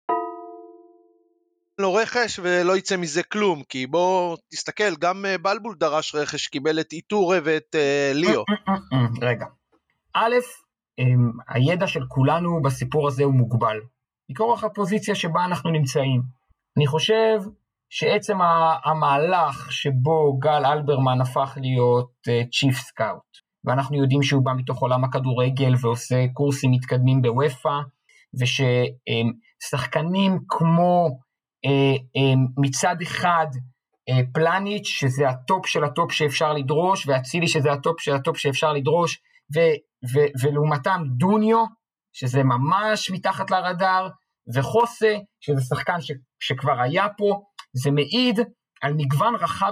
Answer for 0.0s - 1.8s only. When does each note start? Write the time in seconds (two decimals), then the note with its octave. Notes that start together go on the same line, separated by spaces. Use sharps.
0.09 E4 F4 A4 F5 B5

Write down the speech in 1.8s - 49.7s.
לו רכש ולא יצא מזה כלום, כי בוא תסתכל, גם אה, בלבול דרש רכש, קיבל את איטורה ואת uh, ליאו. רגע, א', הידע של כולנו בסיפור הזה הוא מוגבל, מכורח הפוזיציה שבה אנחנו נמצאים. אני חושב שעצם המהלך שבו גל אלברמן הפך להיות chief uh, scout, ואנחנו יודעים שהוא בא מתוך עולם הכדורגל ועושה קורסים מתקדמים באופ"א, וששחקנים כמו אה, אה, מצד אחד אה, פלניץ', שזה ה top של ה top שאפשר לדרוש, ואצילי שזה ה top של ה top שאפשר לדרוש, ו, ו, ולעומתם דוניו, שזה ממש מתחת לרדאר, וחוסה, שזה שחקן ש, שכבר היה פה, זה מעיד על מגוון רחב